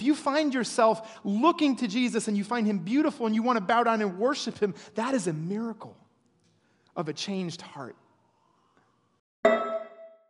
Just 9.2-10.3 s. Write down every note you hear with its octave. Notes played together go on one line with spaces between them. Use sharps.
E5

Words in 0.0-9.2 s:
you find yourself looking to Jesus and you find him beautiful and you want to bow down and worship him, that is a miracle of a changed heart.